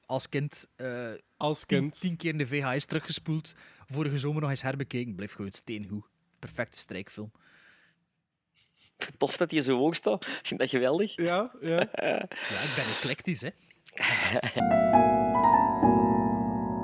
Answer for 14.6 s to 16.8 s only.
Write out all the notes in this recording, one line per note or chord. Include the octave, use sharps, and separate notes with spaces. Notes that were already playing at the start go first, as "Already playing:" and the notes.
Already playing: B1 A2 F#3 A#3 F5 F#5
E5
B1 A2 F#3 A#3 G#5
B5
A#5
A5
B1 A2 F#3 A#3 G#5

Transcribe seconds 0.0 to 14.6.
Als kind. Als tien, kind. tien keer in de VHS teruggespoeld. Vorige zomer nog eens herbekeken. Blijft gewoon steengoed. Perfecte strijkfilm. Tof dat hij zo hoog staat. Ik vind dat geweldig. Ja, ja. Ja, ik ben eclectisch, hè.